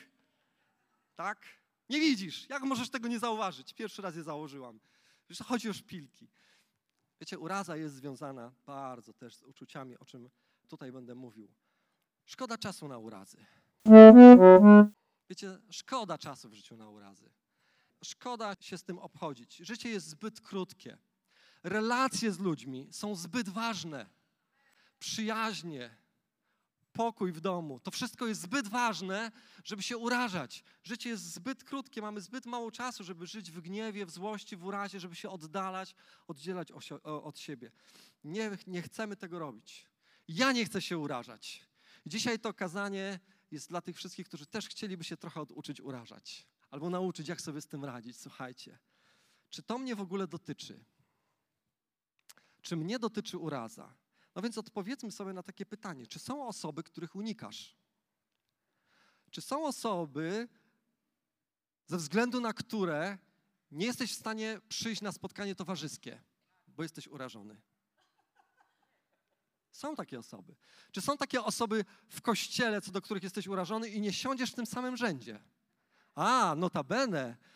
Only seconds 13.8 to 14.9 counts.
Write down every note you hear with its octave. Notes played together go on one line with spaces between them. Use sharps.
A3
B3
F#3
G#3